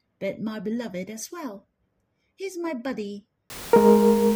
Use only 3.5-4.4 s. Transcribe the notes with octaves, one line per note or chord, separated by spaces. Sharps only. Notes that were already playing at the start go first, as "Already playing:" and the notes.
G#3 A#4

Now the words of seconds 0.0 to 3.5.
but my beloved as well. He's my buddy,